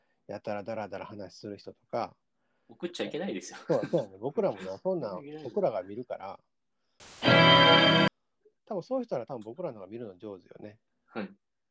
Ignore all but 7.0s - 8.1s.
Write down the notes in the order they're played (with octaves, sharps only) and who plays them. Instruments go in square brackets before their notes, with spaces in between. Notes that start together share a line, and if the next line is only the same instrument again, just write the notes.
[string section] G2 B2 E3 C#4 E4 G6